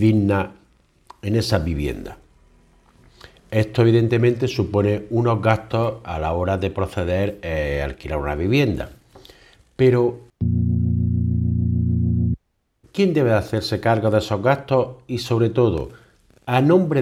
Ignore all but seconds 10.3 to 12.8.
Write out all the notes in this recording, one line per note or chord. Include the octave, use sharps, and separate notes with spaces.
F2 A#2